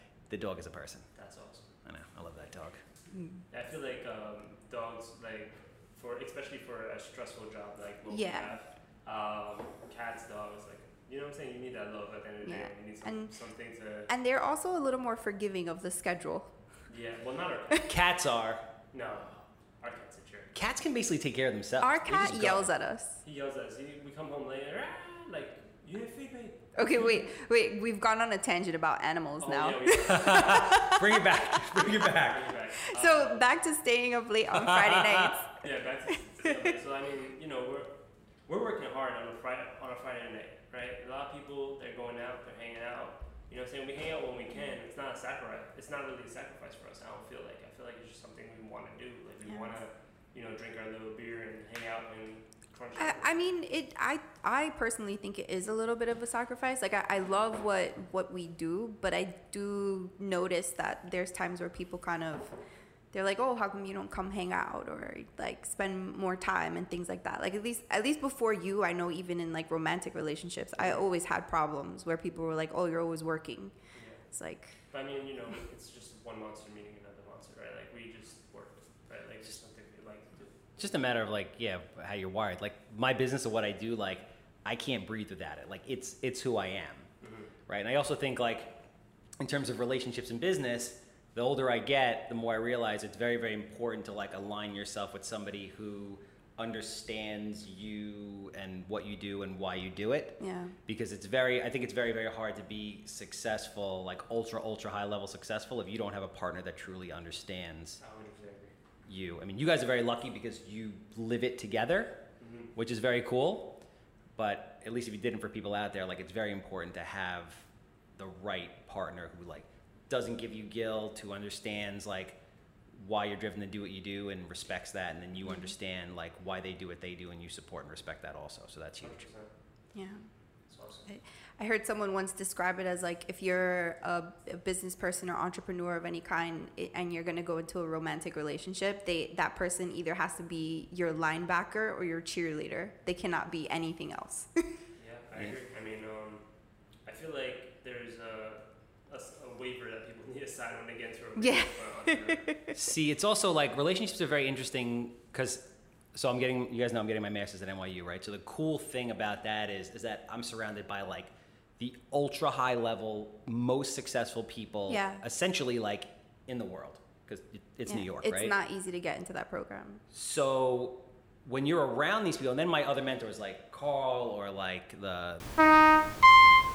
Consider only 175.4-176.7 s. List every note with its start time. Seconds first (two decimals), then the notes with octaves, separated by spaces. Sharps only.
175.59 D#4
176.23 C6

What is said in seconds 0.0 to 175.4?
the dog is a person. that's awesome. I know. I love that dog. I feel like um, dogs, like for especially for a stressful job like what Yeah. we have, um, cats, dogs, like you know what I'm saying. You need that love at the end of the Yeah. day. You need some, And- something to. And they're also a little more forgiving of the schedule. Yeah, well, not our cat. Cats are. no, our cat's are jerk. Cats can basically take care of themselves. Our cat yells at us. He yells at us. We come home late, "Ah," like you didn't feed me. Okay, wait, wait. We've gone on a tangent about animals Oh, now. yeah, we. Bring it back. Bring it back. Bring it back. Uh, So back to staying up late on Friday nights. Yeah, back to so I mean, you know, we're we're working hard on a Friday on a Friday night, right? A lot of people they're going out, they're hanging out. You know, what I'm saying we hang out when we can. It's not a sacrifice. It's not really a sacrifice for us. I don't feel like. I feel like it's just something we want to do. Like we Yeah. want to, you know, drink our little beer and hang out and crunch. I, I mean, it. I I personally think it is a little bit of a sacrifice. Like I, I love what what we do, but I do notice that there's times where people kind of they're like, oh, how come you don't come hang out or like spend more time and things like that. Like at least at least before you, I know even in like romantic relationships, I always had problems where people were like, oh, you're always working. yeah. It's like But I mean, you know, it's just one monster meeting another monster, right? Like we just work, right? Like just something we like to do. Just a matter of like, yeah, how you're wired. Like my business and what I do, like I can't breathe without it. Like it's it's who I am, mm-hmm. right? And I also think like, in terms of relationships and business, the older I get, the more I realize it's very very important to like align yourself with somebody who understands you and what you do and why you do it. yeah. because it's very i think it's very very hard to be successful like ultra ultra high level successful if you don't have a partner that truly understands I 100% agree. you i mean you guys are very lucky because you live it together mm-hmm. which is very cool but at least if you didn't for people out there like it's very important to have the right partner who like doesn't give you guilt, who understands like why you're driven to do what you do and respects that, and then you understand like why they do what they do and you support and respect that also. So that's huge. Yeah. Awesome. I- I heard someone once describe it as like if you're a, a business person or entrepreneur of any kind and you're going to go into a romantic relationship, they that person either has to be your linebacker or your cheerleader. They cannot be anything else. Yeah, I agree. I mean, um, I feel like there's a, a s- a waiver that people need to sign when they get into a Yeah. relationship. with an entrepreneur. See, it's also like relationships are very interesting because so I'm getting you guys know I'm getting my master's at NYU, right? So the cool thing about that is is that I'm surrounded by like the ultra high level, most successful people, Yeah. essentially like in the world because it, it's New York, It's right? It's not easy to get into that program. So when you're around these people, and then my other mentors like Carl or like the